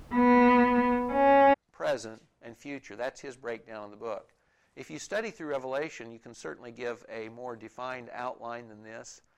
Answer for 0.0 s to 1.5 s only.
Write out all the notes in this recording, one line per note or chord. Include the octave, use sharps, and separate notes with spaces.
B3
C#4